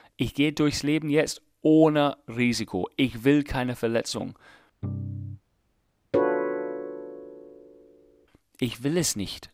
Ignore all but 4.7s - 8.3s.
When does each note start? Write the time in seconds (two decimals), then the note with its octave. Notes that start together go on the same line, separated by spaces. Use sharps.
4.83 G2 C3 D4
6.14 D4 F4 F#4 A4 B4 C#5